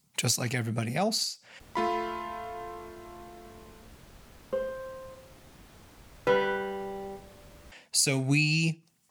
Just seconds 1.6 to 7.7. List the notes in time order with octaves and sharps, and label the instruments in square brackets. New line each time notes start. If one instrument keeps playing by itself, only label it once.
[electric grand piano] A3 F4 B5
[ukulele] C5
[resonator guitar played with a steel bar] G3 [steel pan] B4